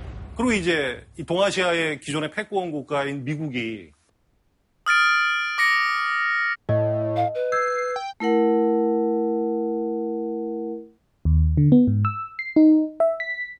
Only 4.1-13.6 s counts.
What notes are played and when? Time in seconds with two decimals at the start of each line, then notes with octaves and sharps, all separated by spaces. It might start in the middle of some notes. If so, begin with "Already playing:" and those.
4.86 D#6 F6 A6 D7
5.58 D6 A#6 C#7
6.69 A2 D#5
7.16 F5
7.35 B4
7.52 E6 G6 G#6 C7
7.96 G5
8.20 A3 E4 A#4 F#5
11.25 D#2
11.57 D3
11.72 B3
11.87 G#2
12.05 E6
12.39 C7
12.56 D#4
13.00 E5
13.20 B6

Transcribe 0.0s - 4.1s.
그리고 이제 이 동아시아의 기존의 패권 국가인 미국이